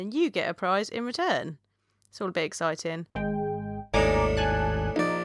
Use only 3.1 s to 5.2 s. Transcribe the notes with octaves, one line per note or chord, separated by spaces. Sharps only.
G#1 G#3 G5
G#1 D#2 A2 D4 D#4 G#5 A#5 D6
G#5 A5 F#6
A#1 D#4 D5